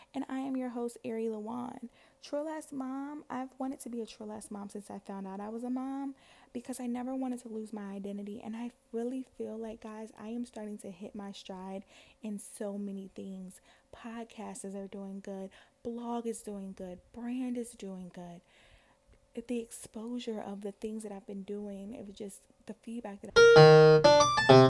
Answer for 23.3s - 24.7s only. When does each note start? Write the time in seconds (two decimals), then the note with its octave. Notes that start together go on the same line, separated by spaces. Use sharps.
23.36 A#4
23.56 D#3
24.05 D4
24.20 D6
24.37 A5
24.49 C3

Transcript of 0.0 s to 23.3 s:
and I am your host, Ari Lawan. Trill Ass Mom, I've wanted to be a Trill Ass Mom since I found out I was a mom because I never wanted to lose my identity. And I really feel like, guys, I am starting to hit my stride in so many things. Podcasts are doing good, blog is doing good, brand is doing good the exposure of the things that I've been doing, it was just the feedback that